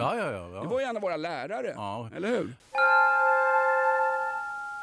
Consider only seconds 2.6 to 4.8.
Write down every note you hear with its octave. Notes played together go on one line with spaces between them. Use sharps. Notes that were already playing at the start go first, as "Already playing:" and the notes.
C5 G#5 A5 F6